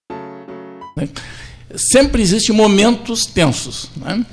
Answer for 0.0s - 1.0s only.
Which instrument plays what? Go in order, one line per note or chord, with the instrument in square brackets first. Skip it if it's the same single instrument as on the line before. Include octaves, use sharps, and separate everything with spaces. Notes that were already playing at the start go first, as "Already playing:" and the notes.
[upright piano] C#3 F#3 A3 A5
C#3 F#3 A3
B5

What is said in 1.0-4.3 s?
Né? Sempre existem momentos tensos né?